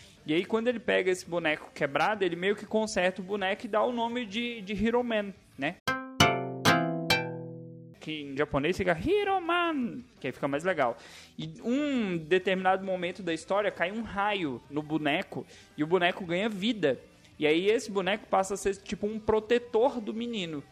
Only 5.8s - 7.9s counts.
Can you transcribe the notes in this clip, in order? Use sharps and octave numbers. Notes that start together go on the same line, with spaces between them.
C4
C3 F#3 F4 A4 D5 F#5
E3 B3 C4 E4 F4
B2 G5 A5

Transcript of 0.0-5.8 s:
E aí, quando ele pega esse boneco quebrado, ele meio que conserta o boneco e dá o nome de, de Hero Man, né?